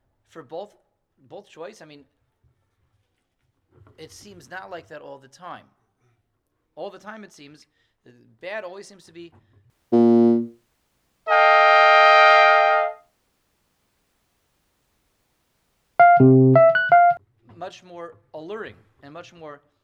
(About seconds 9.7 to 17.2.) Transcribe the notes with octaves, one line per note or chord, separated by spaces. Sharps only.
A#2
A4 D#5 F5 G5
F5
C3
E5
F#6
F5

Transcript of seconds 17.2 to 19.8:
much more alluring and much more